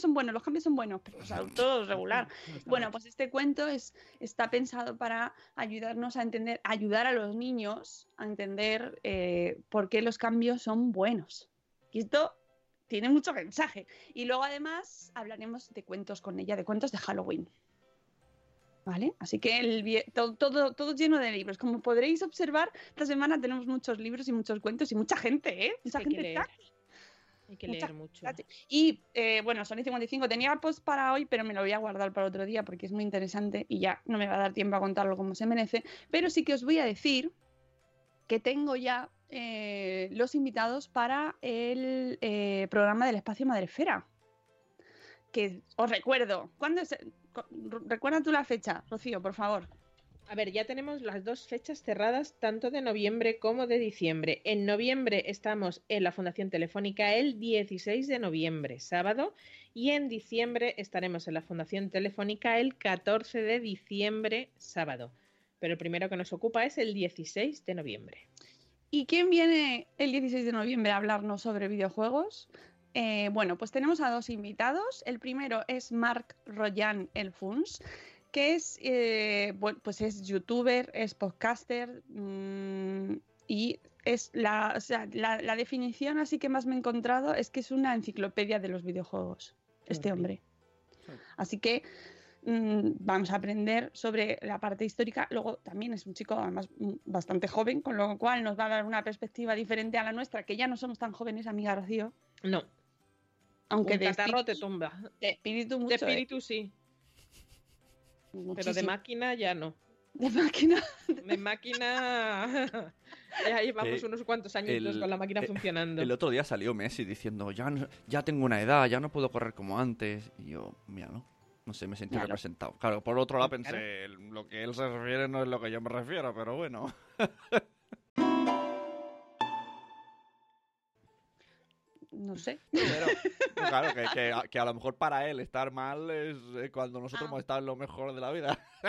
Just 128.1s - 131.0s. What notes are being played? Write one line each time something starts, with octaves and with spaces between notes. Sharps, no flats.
C4 D#4 E4 F#4
D5 F5 G5 A#5 B5
A5